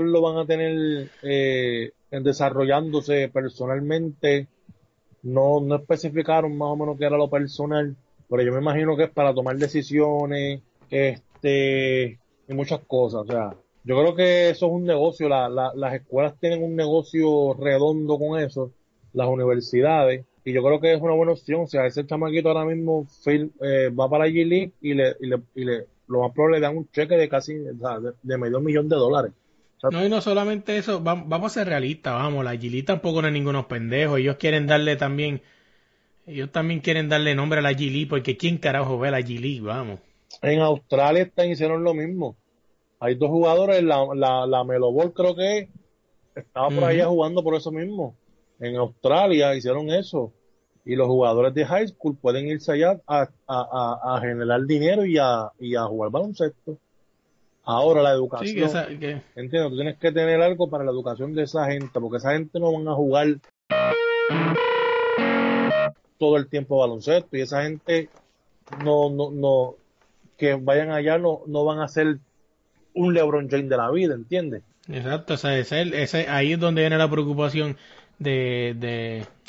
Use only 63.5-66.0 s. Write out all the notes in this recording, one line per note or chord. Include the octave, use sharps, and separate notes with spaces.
B1 D#5
A#4
D3 E3
A#4 B4
A#3 C#4
D2 D#5